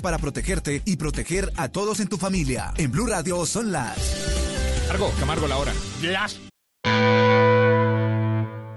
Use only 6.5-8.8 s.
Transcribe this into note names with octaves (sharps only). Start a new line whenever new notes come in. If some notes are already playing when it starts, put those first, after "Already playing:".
A2 B4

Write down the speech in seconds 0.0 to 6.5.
para protegerte y proteger a todos en tu familia. En Blue Radio son las. Cargo, Camargo, la hora. Las,